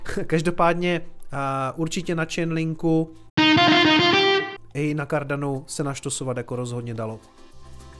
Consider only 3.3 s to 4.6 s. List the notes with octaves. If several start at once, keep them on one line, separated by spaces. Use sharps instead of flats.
D#4
F4
D#4
F4
D#4
F4
G4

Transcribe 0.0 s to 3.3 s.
Každopádně uh, určitě na Chainlinku